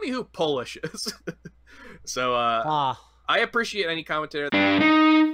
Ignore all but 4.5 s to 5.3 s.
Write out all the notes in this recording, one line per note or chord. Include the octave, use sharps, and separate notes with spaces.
G2 D4
D#4